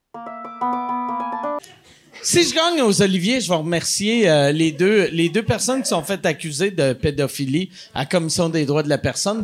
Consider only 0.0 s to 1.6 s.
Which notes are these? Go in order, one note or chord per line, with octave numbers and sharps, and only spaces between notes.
A#3
E5
D6
B3
D6
B3
A#3
G#5
A5
D4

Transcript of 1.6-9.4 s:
Si je gagne aux Oliviers, je vais remercier euh, les deux les deux personnes qui sont faites accuser de pédophilie à la Commission des droits de la personne.